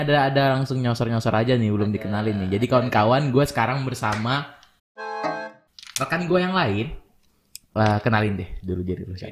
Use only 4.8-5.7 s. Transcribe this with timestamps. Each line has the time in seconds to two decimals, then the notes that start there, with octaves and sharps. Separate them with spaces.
4.98 A3 C5 G#5
5.24 D4 D#4 F#4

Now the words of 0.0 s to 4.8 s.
Ada ada langsung nyosor-nyosor aja nih, belum dikenalin nih. Jadi kawan-kawan, gue sekarang bersama